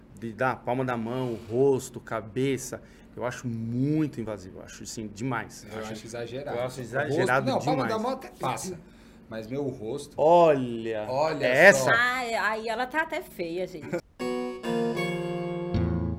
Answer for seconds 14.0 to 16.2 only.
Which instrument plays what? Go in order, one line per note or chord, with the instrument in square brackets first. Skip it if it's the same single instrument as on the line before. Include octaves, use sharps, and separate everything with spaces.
[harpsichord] F#3 F#4 [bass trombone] B3
[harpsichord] D#3 F3 B4 [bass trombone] A#3
[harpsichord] D#2 C#5 C#6 [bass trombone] F3
[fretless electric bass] E2 A2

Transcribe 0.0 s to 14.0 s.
de dar palma da mão, rosto, cabeça, eu acho muito invasivo. Eu acho, assim, demais. Eu acho exagerado. eu acho exagerado rosto, não, palma demais. da mão até passa. Mas meu rosto... Olha, Olha é só. essa. Ai, aí ela tá até feia, gente.